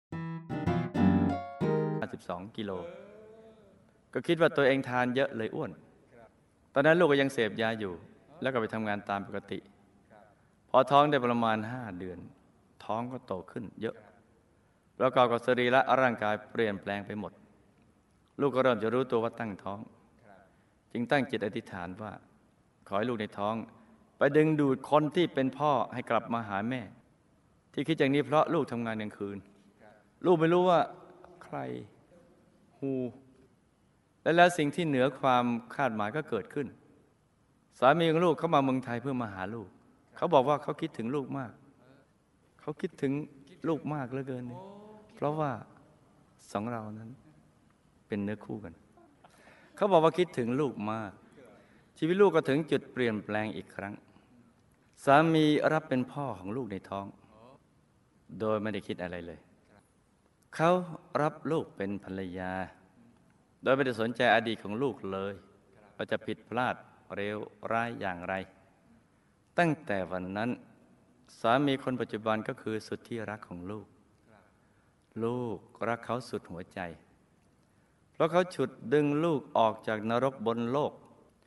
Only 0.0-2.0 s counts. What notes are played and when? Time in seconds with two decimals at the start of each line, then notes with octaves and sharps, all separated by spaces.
0.12 E3
0.50 C3 D#3 D4
0.66 B2 E3 F3 E4 F4
0.94 F#2 E3 G3 A#3 B3 D4
1.29 C#5 F5
1.61 D#3 G#3 G4 A#4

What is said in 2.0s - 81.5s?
52 กิโล ก็คิดว่าตัวเองทานเยอะเลยอ้วนตอนนั้นลูกก็ยังเสพยาอยู่แล้วก็ไปทำงานตามปกติ พอท้องได้ประมาณ 5 เดือน ท้องก็โตขึ้นเยอะประกอบกับสรีระร่างกายเปลี่ยนแปลงไปหมดลูกก็เริ่มจะรู้ตัวว่าตั้งท้องจึงตั้งจิตอธิษฐานว่าขอให้ลูกในท้องไปดึงดูดคนที่เป็นพ่อให้กลับมาหาแม่ที่คิดอย่างนี้เพราะลูกทำงานกลางคืนลูกไม่รู้ว่าใครฮูและแล้วสิ่งที่เหนือความคาดหมายก็เกิดขึ้นสามีของลูกเขามาเมืองไทยเพื่อมาหาลูกเขาบอกว่าเขาคิดถึงลูกมากเขาคิดถึงลูกมากเหลือเกินเนี่ยเพราะว่าสองเรานั้นเป็นเนื้อคู่กันเขาบอกว่าคิดถึงลูกมากชีวิตลูกก็ถึงจุดเปลี่ยนแปลงอีกครั้งสามีรับเป็นพ่อของลูกในท้องโดยไม่ได้คิดอะไรเลยเขารับลูกเป็นภรรยาโดยไม่ได้สนใจอดีตของลูกเลยว่าจะผิดพลาดเร็วร้ายอย่างไรตั้งแต่วันนั้นสามีคนปัจจุบันก็คือสุดที่รักของลูกลูกรักเขาสุดหัวใจเพราะเขาฉุดดึงลูกออกจากนรกบนโลก